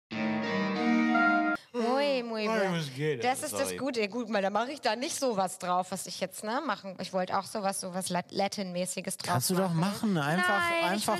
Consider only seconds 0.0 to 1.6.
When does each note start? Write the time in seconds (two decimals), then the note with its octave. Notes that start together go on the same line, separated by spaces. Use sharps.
0.12 A2 D#3 C#4
0.43 E3 G3 A#4 D#5
0.76 A#3 D#4 F#5
1.14 G#3 F5